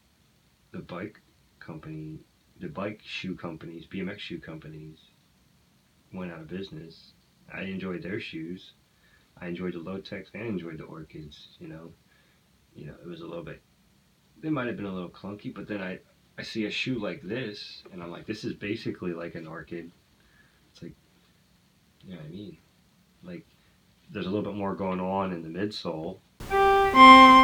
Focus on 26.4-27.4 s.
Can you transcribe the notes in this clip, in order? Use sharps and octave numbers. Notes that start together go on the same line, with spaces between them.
G4
C4 C6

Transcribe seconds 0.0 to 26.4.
the bike company, the bike shoe companies, BMX shoe companies, went out of business. I enjoyed their shoes. I enjoyed the Low-Techs and enjoyed the Orchids. You know, you know, it was a little bit. They might have been a little clunky, but then I, I see a shoe like this, and I'm like, this is basically like an Orchid. It's like, you know what I mean? Like, there's a little bit more going on in the midsole,